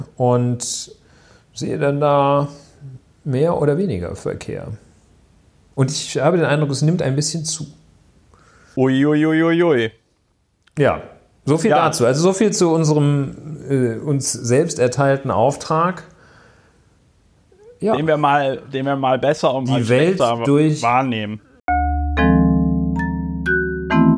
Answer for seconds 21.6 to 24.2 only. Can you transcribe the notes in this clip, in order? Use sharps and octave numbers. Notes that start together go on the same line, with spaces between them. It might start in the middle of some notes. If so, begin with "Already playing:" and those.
D2
D#3 F3 G#3 C4 A4
A#5 A6
F#4 F#6 G6
D#3 E3 A3 B3 C4 E4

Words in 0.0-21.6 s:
und sehe dann da mehr oder weniger Verkehr. Und ich habe den Eindruck, es nimmt ein bisschen zu. Uiuiuiui. Ui, ui, ui. Ja, so viel ja. dazu. Also so viel zu unserem äh, uns selbst erteilten Auftrag. Ja. Den wir mal, den wir mal besser und die mal Welt durch, wahrnehmen.